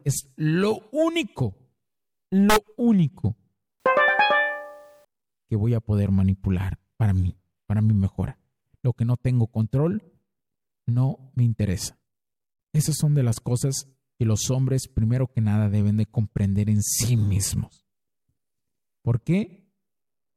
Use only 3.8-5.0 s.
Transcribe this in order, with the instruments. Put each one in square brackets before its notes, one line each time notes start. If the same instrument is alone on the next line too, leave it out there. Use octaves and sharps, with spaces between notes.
[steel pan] C5
D5
G5
G#5
D5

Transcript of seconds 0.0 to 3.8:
es lo único, lo único